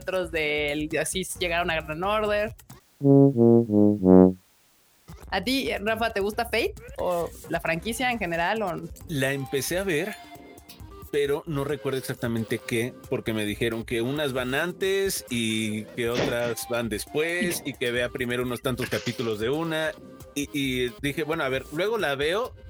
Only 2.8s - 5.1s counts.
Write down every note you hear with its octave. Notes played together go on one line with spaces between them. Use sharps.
C#3
A#2
G#2
F#2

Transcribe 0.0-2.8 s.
otros de así llegaron a Grand Order.